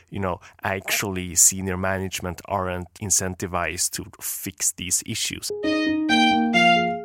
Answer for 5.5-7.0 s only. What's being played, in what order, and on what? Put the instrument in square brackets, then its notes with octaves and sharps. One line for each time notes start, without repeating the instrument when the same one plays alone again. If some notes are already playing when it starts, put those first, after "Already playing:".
Already playing: [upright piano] G#4
[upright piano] D#4 [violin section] D#5
[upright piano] D#4
[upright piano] A#3 [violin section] G5
[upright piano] A#3
[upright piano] F3 [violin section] F5
[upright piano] G#4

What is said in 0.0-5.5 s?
You know, actually senior management aren't incentivized to fix these issues.